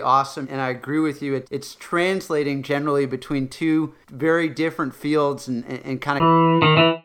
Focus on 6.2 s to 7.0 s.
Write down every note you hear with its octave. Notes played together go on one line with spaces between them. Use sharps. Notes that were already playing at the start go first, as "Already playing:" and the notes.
Already playing: E3
D#3
E3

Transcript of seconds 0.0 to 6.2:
awesome. And I agree with you. It's translating generally between two very different fields and, and, and kind